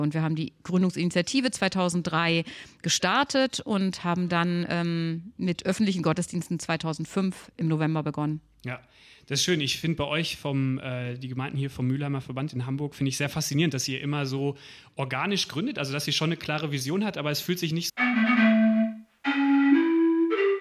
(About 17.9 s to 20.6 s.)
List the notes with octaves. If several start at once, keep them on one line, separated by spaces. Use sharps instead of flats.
B3
A3
B3
A3
C#4
E4
A4
G4